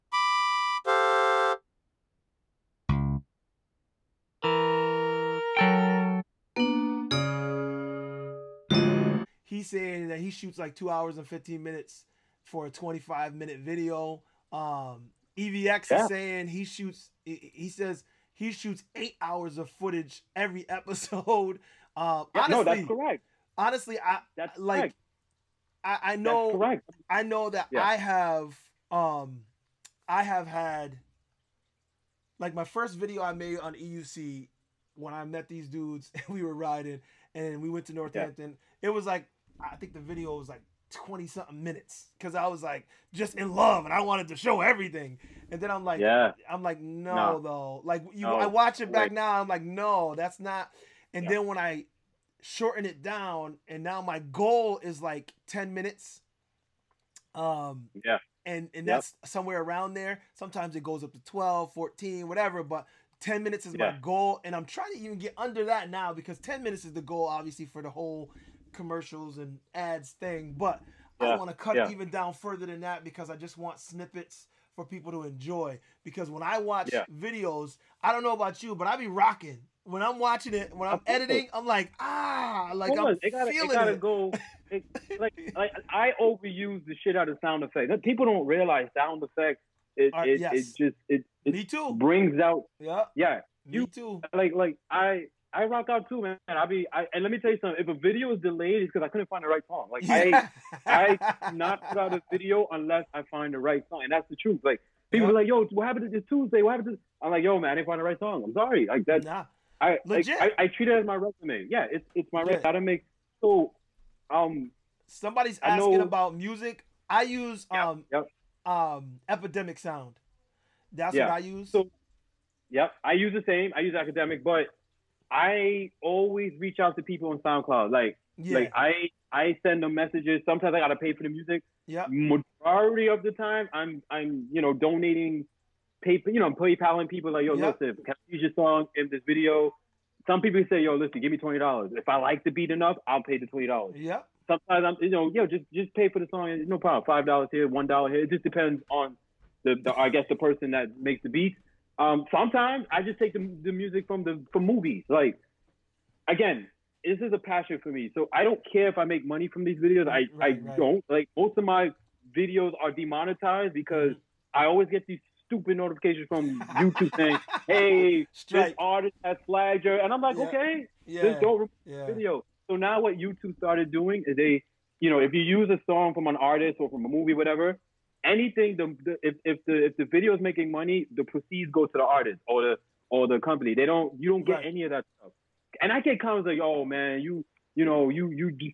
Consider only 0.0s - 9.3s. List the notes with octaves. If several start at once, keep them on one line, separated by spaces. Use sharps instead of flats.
B5 D6
G4 A4 C5 F5
C#2
E3 A#4
F#3 A4 G5
A#3 B3 D4
C#3 G#4 D5 D#6
A1 D3 F3 G#3 F#4 D#5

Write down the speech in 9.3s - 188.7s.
he's saying that he shoots like two hours and 15 minutes for a 25 minute video. Um, EVX Yeah. is saying he shoots. He he says he shoots eight hours of footage every episode. Um, Yeah, honestly, no, that's correct. Honestly, I That's like correct. I, I know. I know that Yeah. I have um I have had like my first video I made on EUC when I met these dudes and we were riding and we went to Northampton. It was like I think the video was like 20 something minutes cuz I was like just in love and I wanted to show everything. And then I'm like Yeah. I'm like no, No. though. Like you No, I watch it back wait. now I'm like no, that's not and Yeah. then when I shorten it down and now my goal is like 10 minutes um Yeah. and and Yep. that's somewhere around there sometimes it goes up to 12 14 whatever but 10 minutes is my goal and i'm trying to even get under that now because 10 minutes is the goal obviously for the whole commercials and ads thing but i Yeah, want to cut yeah. even down further than that because i just want snippets for people to enjoy because when i watch Yeah. videos i don't know about you but i be rocking when i'm watching it when i'm editing i'm like ah like i'm it gotta, it gotta it go. It, like, like I overuse the shit out of sound effects. People don't realize sound effects. It, Uh, it, yes. it just it, it me too brings out. yeah Yeah, me You- too like like I I rock out too, man. I be I and let me tell you something. If a video is delayed, it's because I couldn't find the right song. Like I I not put out a video unless I find the right song, and that's the truth. Like people Yeah. are like, "Yo, what happened to this Tuesday? What happened to?" I'm like, "Yo, man, I didn't find the right song. I'm sorry." Like that. nah I Legit. Like, I, I treat it as my resume. Yeah, it's it's my resume. Yeah. Gotta make so. Um. Somebody's asking about music. I use Yep, um yep. um Epidemic Sound. That's Yeah. what I use. So, yep. I use the same. I use Epidemic, but I always reach out to people on SoundCloud. Like, yeah. like I I send them messages. Sometimes I gotta pay for the music. Yeah. Majority of the time, I'm I'm you know donating, pay you know I'm PayPaling people like yo Yep. listen, can I use your song in this video? Some people say yo listen, give me twenty dollars. If I like the beat enough, I'll pay the twenty dollars. Yeah. sometimes I'm, you know, yo, just just pay for the song. No problem. Five dollars here, one dollar here. It just depends on the, the I guess the person that makes the beats. Um, sometimes I just take the, the music from the from movies. Like again, this is a passion for me. So I don't care if I make money from these videos. I Right, I right. don't. Like most of my videos are demonetized because I always get these stupid notifications from YouTube saying, "Hey, this artist has flagged your," and I'm like, Yeah. "Okay, Yeah. just don't yeah. video. So now what YouTube started doing is they, you know, if you use a song from an artist or from a movie, whatever, anything the, the if, if the if the video is making money, the proceeds go to the artist or the or the company. They don't you don't get Right. any of that stuff. And I get comments like, oh man, you you know you you